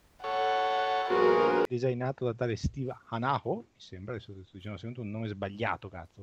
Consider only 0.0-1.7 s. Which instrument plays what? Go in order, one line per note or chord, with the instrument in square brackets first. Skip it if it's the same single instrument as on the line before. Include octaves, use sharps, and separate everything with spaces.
[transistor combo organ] A4 C#5 [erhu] F#5
[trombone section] A#1 G2 G#4 [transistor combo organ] B3 C5 [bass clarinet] F#4 [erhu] A#4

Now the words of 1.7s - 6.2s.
designato da tale Steve Hanaho, mi sembra, adesso sto dicendo sempre un nome sbagliato, cazzo,